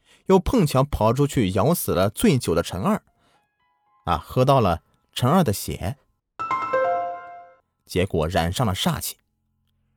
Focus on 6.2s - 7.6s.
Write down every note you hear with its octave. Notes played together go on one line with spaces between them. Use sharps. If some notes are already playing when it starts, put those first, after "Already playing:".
E6
C6
E6
C5
F5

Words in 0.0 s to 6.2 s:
又碰巧跑出去咬死了醉酒的陈二，啊，喝到了陈二的血，